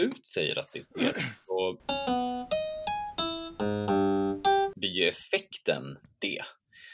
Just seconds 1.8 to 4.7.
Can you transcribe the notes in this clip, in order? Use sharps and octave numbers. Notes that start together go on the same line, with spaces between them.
C#4
B3
D#5
G#5
E4
G#2
G2
G4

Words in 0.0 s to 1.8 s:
ut säger att det är fel, så